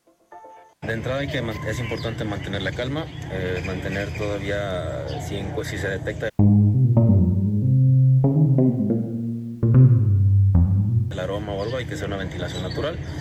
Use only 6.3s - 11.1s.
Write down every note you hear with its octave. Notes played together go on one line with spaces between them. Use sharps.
G#2
C3
A#2
A#2
G2
F2
G2
G#2
C3
C#3
D#3
C3
C3
A#2
G#2
A#2
A#2
C3
A#2
G#2
G2
F2
G2
G#2
A#2